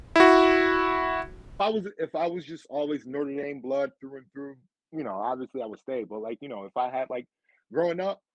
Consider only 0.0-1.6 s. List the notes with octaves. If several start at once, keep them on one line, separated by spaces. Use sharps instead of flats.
E4 F#4